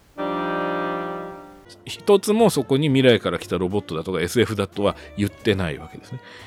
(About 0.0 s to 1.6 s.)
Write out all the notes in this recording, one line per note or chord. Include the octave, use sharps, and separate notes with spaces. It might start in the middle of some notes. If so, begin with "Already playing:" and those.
F3 G3 D4 D#4